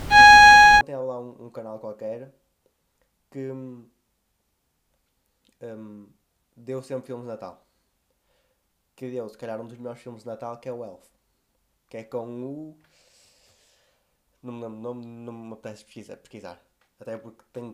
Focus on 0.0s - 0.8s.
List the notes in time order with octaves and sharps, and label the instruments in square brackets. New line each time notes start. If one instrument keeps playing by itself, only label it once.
[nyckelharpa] G#5